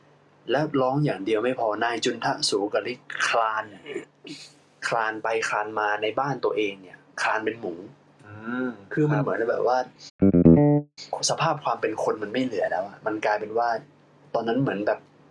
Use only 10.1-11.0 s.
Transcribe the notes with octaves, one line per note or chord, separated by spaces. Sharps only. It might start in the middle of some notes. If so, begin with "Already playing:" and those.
G2
F2
E2
D3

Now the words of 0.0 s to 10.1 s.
แล้วร้องอย่างเดียวไม่พอนายจุนทะสูกริกคลานคลานไปคลานมาในบ้านตัวเองเนี่ย คลานเป็นหมูอืมคือมันรับเหมือนแบบว่า